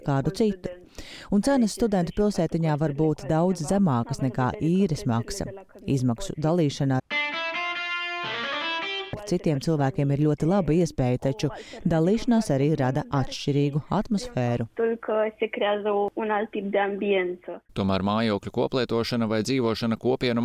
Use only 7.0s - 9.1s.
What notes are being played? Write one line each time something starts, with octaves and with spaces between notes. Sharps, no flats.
D4
E4
F4
F4
A3
A#3
C#4
D4
E4
G4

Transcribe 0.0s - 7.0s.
ar kādu citu. Un cenas studentu pilsētiņā var būt daudz zemākas nekā īres maksa. Izmaksu dalīšana